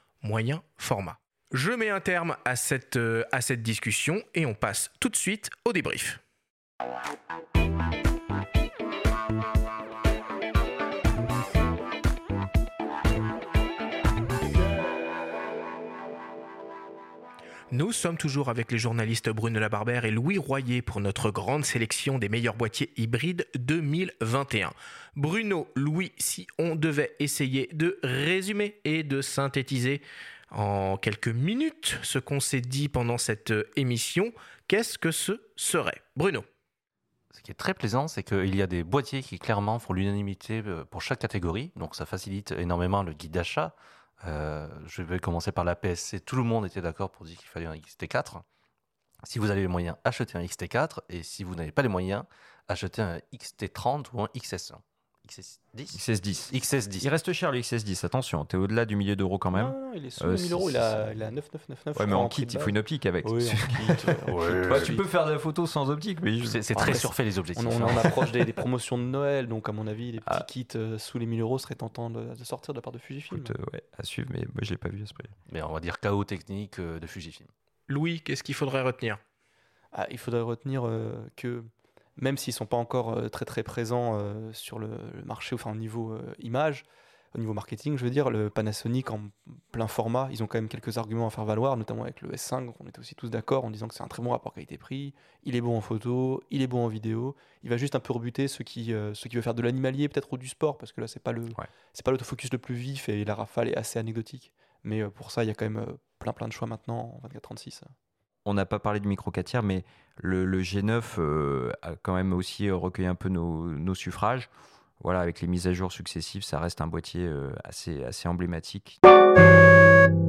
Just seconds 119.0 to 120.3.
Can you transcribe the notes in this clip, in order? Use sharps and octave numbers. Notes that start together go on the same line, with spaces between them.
G#3 C4 F#4 D5 D6
G2 E3 C#5 C7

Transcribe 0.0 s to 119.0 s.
moyen format. Je mets un terme euh, à cette discussion et on passe tout de suite au débrief. Nous sommes toujours avec les journalistes Bruno Labarbère et Louis Royer pour notre grande sélection des meilleurs boîtiers hybrides 2021. Bruno, Louis, si on devait essayer de résumer et de synthétiser en quelques minutes ce qu'on s'est dit pendant cette émission, qu'est-ce que ce serait? Bruno Ce qui est très plaisant, c'est qu'il y a des boîtiers qui clairement font l'unanimité euh, pour chaque catégorie. Donc ça facilite énormément le guide d'achat. Euh, je vais commencer par la PSC. Tout le monde était d'accord pour dire qu'il fallait un XT4. Si vous avez les moyens, achetez un XT4. Et si vous n'avez pas les moyens, achetez un XT30 ou un XS1. XS10 XS10. XS10. Il reste cher le XS10, attention, t'es au-delà du millier d'euros quand même. Non, non, il est sous Euh, 1000 euros, il a, il a 9,999. Ouais, mais en kit, il faut une optique avec. Oui, en kit. en Ouais, kit. Ouais, tu peux faire de la photo sans optique, mais je- C'est très surfait les objectifs. On, on hein. en approche des, des promotions de Noël, donc à mon avis, les petits Ah. kits euh, sous les 1000 euros seraient tentants de, de sortir de la part de Fujifilm. Écoute, euh, ouais, à suivre, mais moi je l'ai pas vu à ce prix. Mais on va dire chaos technique euh, de Fujifilm. Louis, qu'est-ce qu'il faudrait retenir? Ah, il faudrait retenir euh, que même s'ils sont pas encore euh, très très présents euh, sur le, le marché, enfin au niveau euh, image, au niveau marketing, je veux dire, le Panasonic en plein format, ils ont quand même quelques arguments à faire valoir, notamment avec le S5. On était aussi tous d'accord en disant que c'est un très bon rapport qualité-prix. Il est bon en photo, il est bon en vidéo. Il va juste un peu rebuter ceux qui, euh, ceux qui veulent faire de l'animalier, peut-être ou du sport, parce que là, c'est pas le, c'est pas l'autofocus le plus vif et la rafale est assez anecdotique. Mais pour ça, il y a quand même plein plein de choix maintenant en 24-36. On n'a pas parlé du micro 4 tiers, mais le, le G9 euh, a quand même aussi euh, recueilli un peu nos, nos suffrages. Voilà, avec les mises à jour successives, ça reste un boîtier euh, assez, assez emblématique.